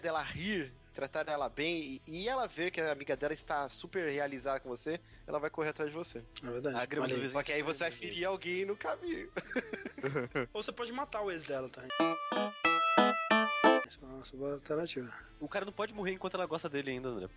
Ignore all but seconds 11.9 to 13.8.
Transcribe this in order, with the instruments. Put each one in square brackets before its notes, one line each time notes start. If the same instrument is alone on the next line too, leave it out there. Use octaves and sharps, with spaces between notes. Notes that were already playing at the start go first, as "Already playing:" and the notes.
Already playing: [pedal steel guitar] D5
[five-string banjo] E3
G#3 B3
[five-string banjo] E3 [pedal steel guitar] E5
[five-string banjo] G#3 B3
[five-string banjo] A3 [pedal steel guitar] D5
[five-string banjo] C4 E4 A4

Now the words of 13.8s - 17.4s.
Isso é uma boa alternativa. O cara não pode morrer enquanto ela gosta dele ainda, André.